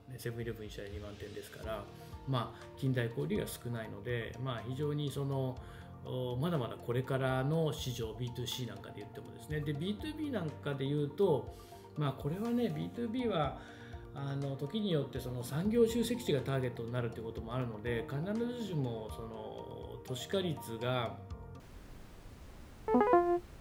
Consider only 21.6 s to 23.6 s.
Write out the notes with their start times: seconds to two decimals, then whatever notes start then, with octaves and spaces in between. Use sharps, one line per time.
22.88 A4
22.94 B3
23.01 G#4
23.07 B4
23.13 F4